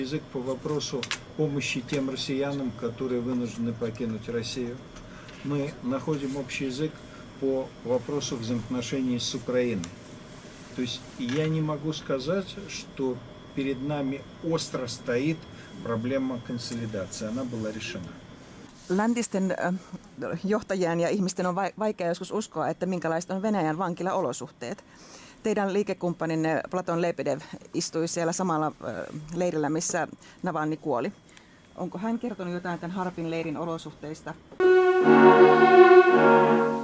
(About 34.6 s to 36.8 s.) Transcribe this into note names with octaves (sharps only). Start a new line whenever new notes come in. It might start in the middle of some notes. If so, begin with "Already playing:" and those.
Already playing: F#4
D#3 A#3 C#4 F#4
D#3 A#3 C#4